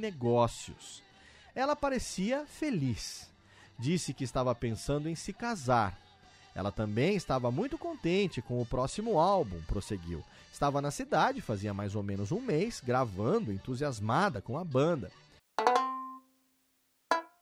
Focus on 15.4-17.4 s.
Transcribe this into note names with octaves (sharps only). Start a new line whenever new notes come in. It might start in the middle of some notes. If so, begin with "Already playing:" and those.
A3
B3
C4
E4